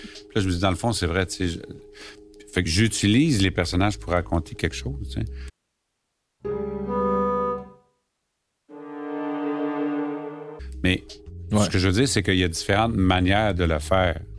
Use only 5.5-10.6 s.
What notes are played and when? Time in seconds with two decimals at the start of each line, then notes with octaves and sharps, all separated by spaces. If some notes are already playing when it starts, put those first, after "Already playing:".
6.45 C#2 G3 G#4
6.86 B3
8.72 D3 D#3 D4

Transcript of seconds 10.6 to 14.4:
Mais Ouais. ce que je veux dire, c'est qu'il y a différentes manières de le faire